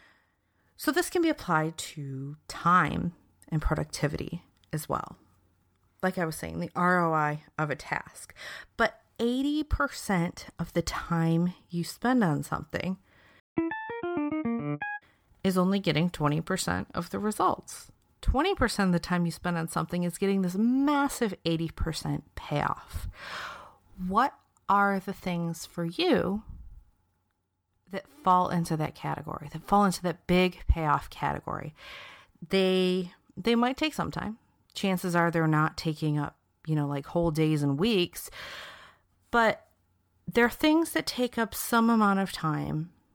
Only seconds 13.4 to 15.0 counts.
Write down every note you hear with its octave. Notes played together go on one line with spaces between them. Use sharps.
E4
A5
A#4
F4
D4
D#4
A#3
D3
G#5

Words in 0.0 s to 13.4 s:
So, this can be applied to time and productivity as well. Like I was saying, the ROI of a task. But 80% of the time you spend on something